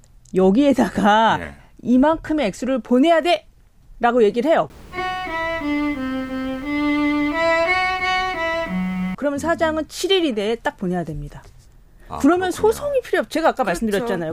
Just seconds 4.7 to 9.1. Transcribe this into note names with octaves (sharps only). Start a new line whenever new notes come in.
F#4
E4
D4
C4
C4
D4
E4
F#4
F#4
E4
F#3